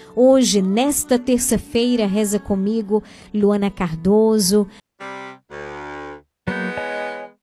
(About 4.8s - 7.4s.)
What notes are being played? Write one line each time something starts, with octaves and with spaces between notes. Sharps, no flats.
C3 G3
D2
E3 F#3 G#3 A#3 B3 G6
C#5 D#5 G#5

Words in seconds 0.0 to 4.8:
Hoje, nesta terça-feira, reza comigo Luana Cardoso.